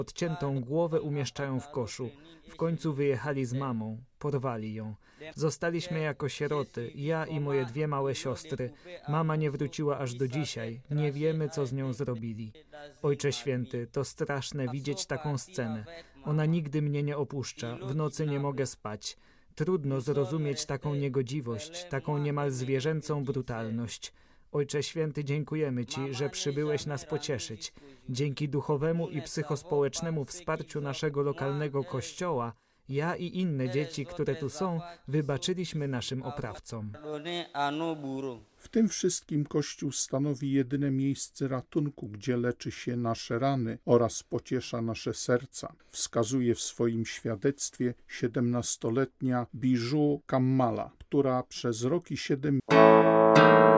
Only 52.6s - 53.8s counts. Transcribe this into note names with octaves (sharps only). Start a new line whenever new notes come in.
A2 E3 A3 C#4
A2
E3 G3 A#3 D#4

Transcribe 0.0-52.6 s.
odciętą głowę umieszczają w koszu. W końcu wyjechali z mamą. Porwali ją. Zostaliśmy jako sieroty, ja i moje dwie małe siostry. Mama nie wróciła aż do dzisiaj. Nie wiemy, co z nią zrobili. Ojcze Święty, to straszne widzieć taką scenę. Ona nigdy mnie nie opuszcza. W nocy nie mogę spać. Trudno zrozumieć taką niegodziwość, taką niemal zwierzęcą brutalność. Ojcze Święty, dziękujemy Ci, że przybyłeś nas pocieszyć. Dzięki duchowemu i psychospołecznemu wsparciu naszego lokalnego kościoła, ja i inne dzieci, które tu są, wybaczyliśmy naszym oprawcom. W tym wszystkim Kościół stanowi jedyne miejsce ratunku, gdzie leczy się nasze rany oraz pociesza nasze serca, wskazuje w swoim świadectwie 17-letnia Bijou Kammala, która przez rok i siedem